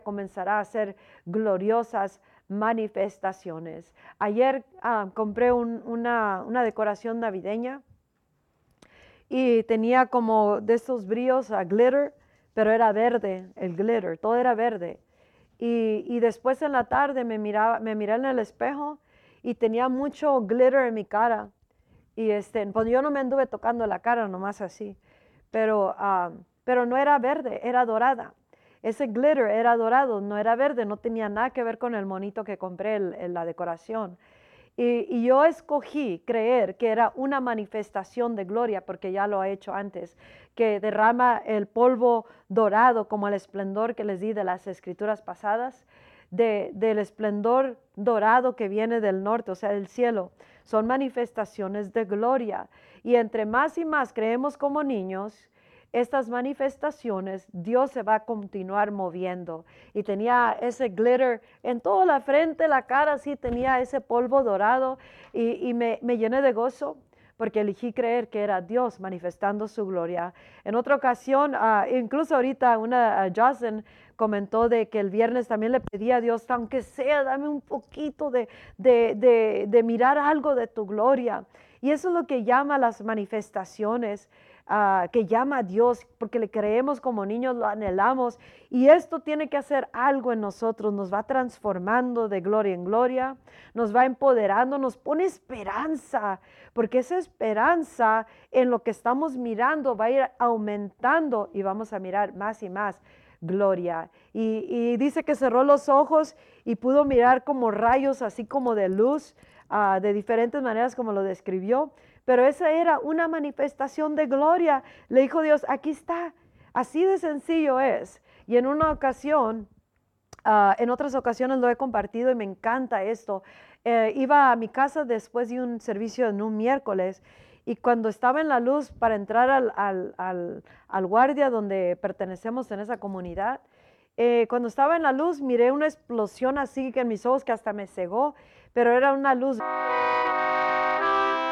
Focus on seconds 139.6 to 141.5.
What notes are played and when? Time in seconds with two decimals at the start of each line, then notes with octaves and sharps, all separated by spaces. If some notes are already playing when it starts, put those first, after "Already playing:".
Already playing: C4 D#4 F#4
139.86 B4
140.24 C4 D#4 F#4
140.99 C4 E4 G4